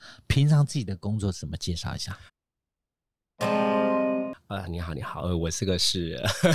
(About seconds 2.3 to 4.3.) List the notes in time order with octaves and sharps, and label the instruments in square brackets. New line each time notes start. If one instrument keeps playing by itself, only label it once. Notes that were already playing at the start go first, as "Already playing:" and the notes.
[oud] C3 G3 C4 [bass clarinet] F3 [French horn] G#3 [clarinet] D#5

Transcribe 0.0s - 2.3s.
平常自己的工作怎么介绍一下？